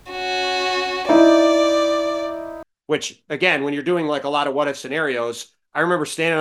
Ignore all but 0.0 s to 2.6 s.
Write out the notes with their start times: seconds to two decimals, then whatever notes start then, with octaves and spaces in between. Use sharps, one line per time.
0.12 C#4 F#4
1.09 D#4 E4 D5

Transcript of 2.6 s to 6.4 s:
which again, when you're doing like a lot of what if scenarios, I remember standing